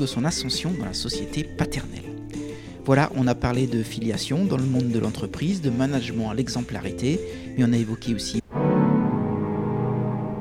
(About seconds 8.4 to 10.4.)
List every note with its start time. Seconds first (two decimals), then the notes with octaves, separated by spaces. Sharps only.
8.53 A2 D3 D#3 F#3 A3 B3
9.02 G2 B2 D#3 G3 G#3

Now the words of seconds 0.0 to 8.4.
de son ascension dans la société paternelle. Voilà, on a parlé de filiation dans le monde de l'entreprise, de management à l'exemplarité, mais on a évoqué aussi